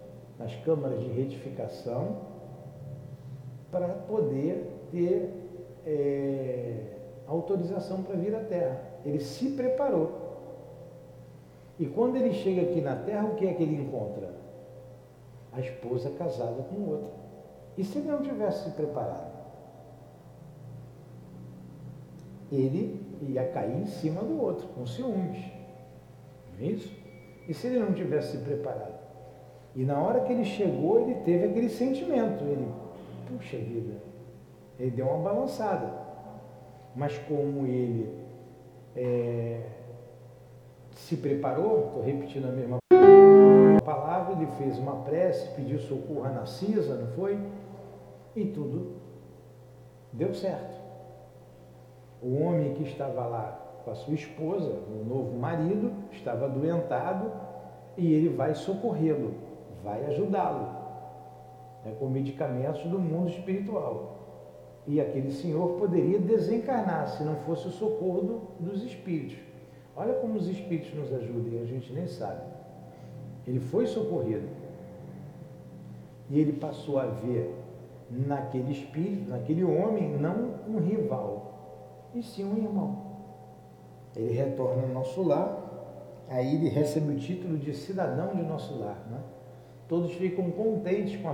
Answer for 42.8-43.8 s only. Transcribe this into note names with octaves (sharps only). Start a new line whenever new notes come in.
F#4
D#3 G#3 C4 G4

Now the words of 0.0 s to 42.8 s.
nas câmaras de retificação, para poder ter é, autorização para vir à Terra. Ele se preparou. E quando ele chega aqui na terra, o que é que ele encontra? A esposa casada com outra. E se ele não tivesse se preparado? Ele ia cair em cima do outro, com ciúmes. Não é isso? E se ele não tivesse se preparado? E na hora que ele chegou, ele teve aquele sentimento. Ele, puxa vida, ele deu uma balançada. Mas como ele é, se preparou, estou repetindo a mesma